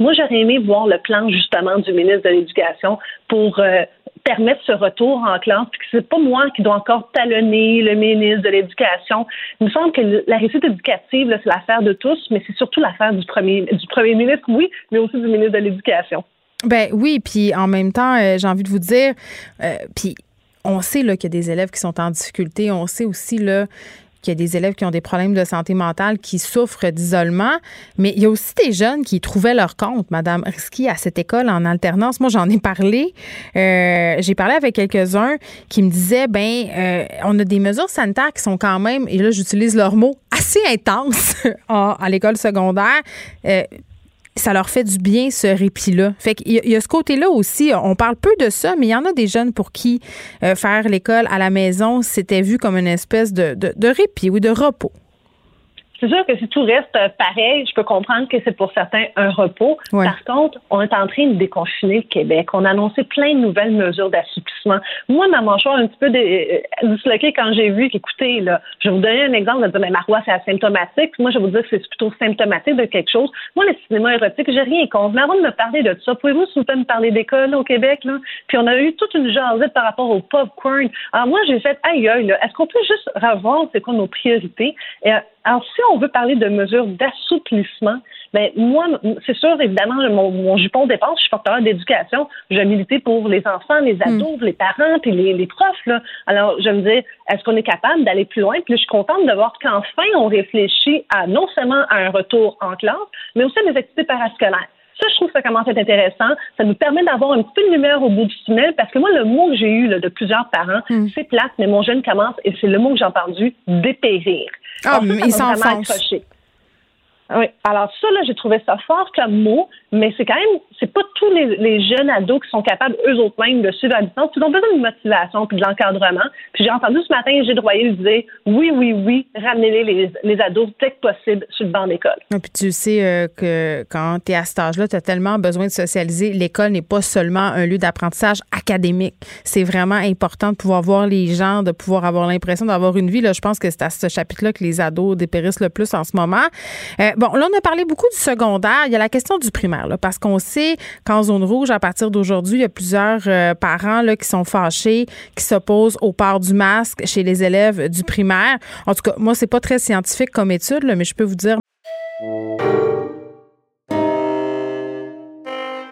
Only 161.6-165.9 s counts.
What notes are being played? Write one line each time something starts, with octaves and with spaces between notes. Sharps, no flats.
E5
A2
G#2 B2 D3 G4 A4 A#4 G5
C3 D#4
C4